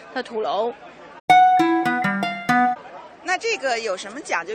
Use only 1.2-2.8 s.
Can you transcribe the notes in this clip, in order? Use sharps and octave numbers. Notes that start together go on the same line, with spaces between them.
F#5
E4
B3
G3
F5
B3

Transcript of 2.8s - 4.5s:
那这个有什么讲究？